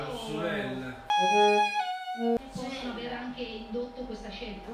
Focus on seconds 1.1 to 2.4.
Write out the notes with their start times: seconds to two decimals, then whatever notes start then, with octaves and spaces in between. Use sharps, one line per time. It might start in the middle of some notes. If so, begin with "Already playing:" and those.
Already playing: G#5
1.20 F#3
1.30 G#3
1.79 F#5
2.17 A#3